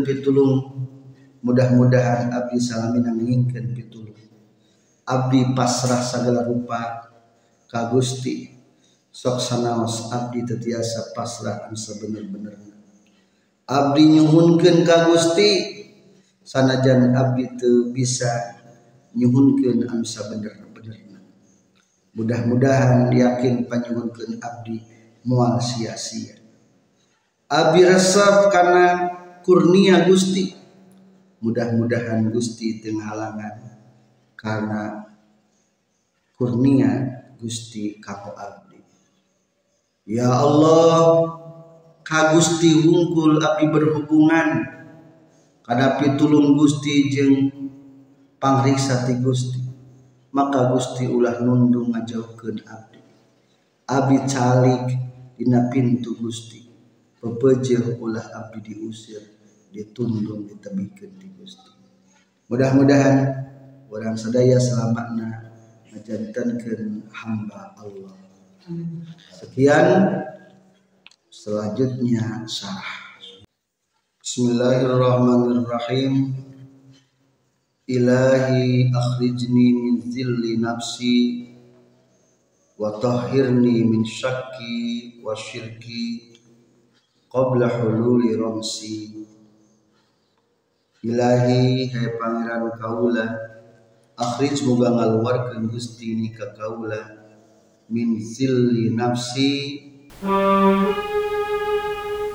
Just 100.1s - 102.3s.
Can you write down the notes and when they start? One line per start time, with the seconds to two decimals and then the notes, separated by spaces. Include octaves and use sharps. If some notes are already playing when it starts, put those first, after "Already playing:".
100.25 G3
100.88 G#4